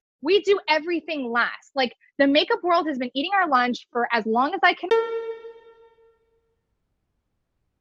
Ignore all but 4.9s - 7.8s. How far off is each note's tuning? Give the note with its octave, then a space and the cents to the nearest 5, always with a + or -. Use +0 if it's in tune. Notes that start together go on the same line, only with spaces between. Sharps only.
A#4 -40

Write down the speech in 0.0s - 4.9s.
we do everything last. Like the makeup world has been eating our lunch for as long as i can